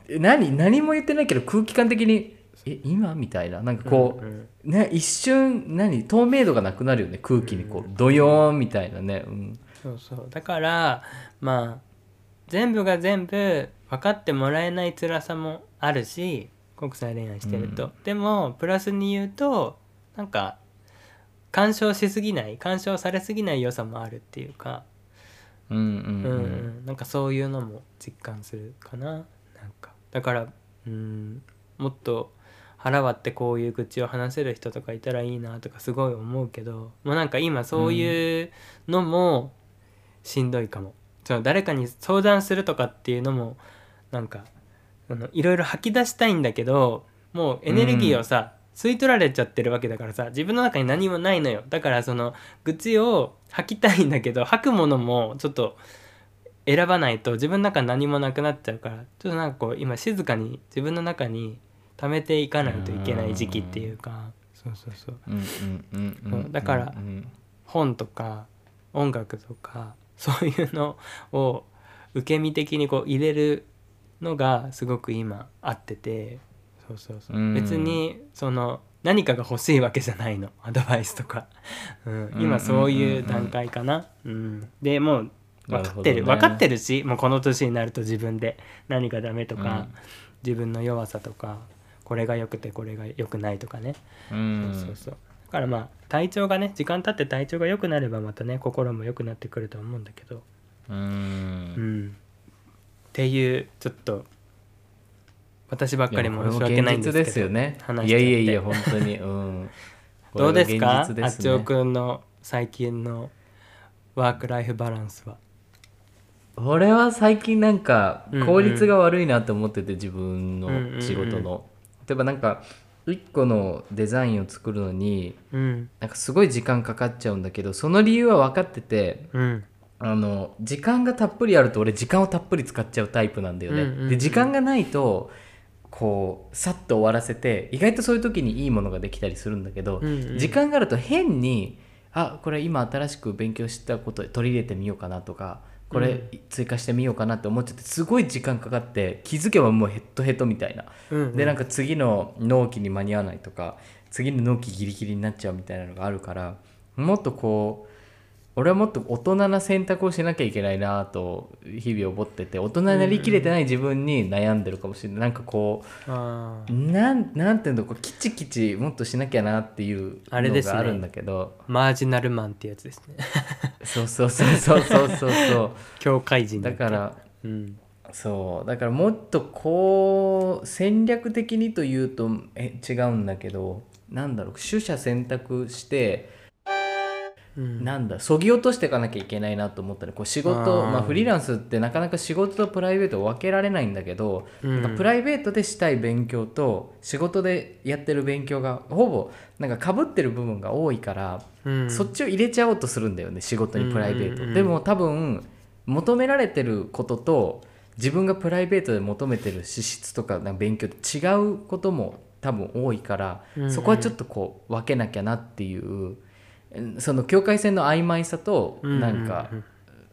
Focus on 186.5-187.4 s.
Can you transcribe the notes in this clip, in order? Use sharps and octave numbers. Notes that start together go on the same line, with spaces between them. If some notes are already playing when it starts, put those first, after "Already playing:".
G4 D5 G5 G#5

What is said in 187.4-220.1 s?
うん。なんだそぎ落としていかなきゃいけないなと思ったらこう仕事まあ、フリーランスってなかなか仕事とプライベートを分けられないんだけど、うん。なんかプライベートでしたい勉強と仕事でやってる勉強がほぼなんか被ってる部分が多いから、うん。そっちを入れちゃおうとするんだよね仕事にプライベート、でも多分求められてることと自分がプライベートで求めてる資質とかなんか勉強と違うことも多分多いから、そこはちょっとこう分けなきゃなっていうえその境界線の曖昧さとなんかうん。